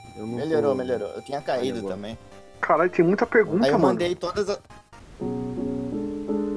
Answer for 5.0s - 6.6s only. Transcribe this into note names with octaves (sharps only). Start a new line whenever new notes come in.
B2 F#3 C#4 G#4
B2 F#3 C#4 G#4
G#3 D4 A4
G#3 D4 A4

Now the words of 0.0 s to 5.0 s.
Eu não Melhorou, tô- melhorou. Eu tinha caído agora. também. Caralho, tem muita pergunta, Aí eu mano. mandei todas as.